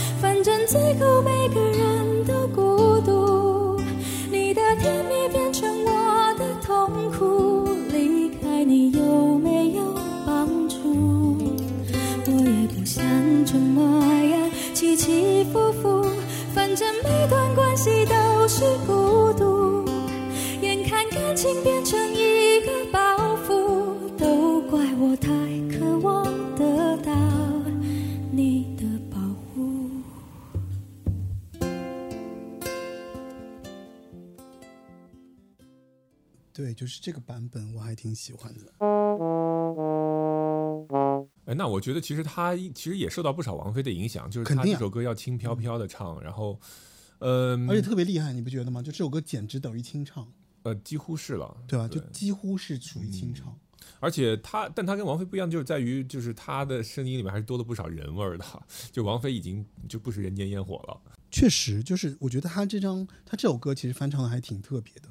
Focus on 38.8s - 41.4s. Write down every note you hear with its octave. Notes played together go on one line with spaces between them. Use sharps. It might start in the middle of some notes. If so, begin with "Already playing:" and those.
Already playing: G#3
E3
D#3
C#3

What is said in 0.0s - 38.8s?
反正最后每个人起伏伏，反正每段关系都是孤独。眼看感情变成一个包袱，都怪我太渴望得到你的保护。对，就是这个版本我还挺喜欢的。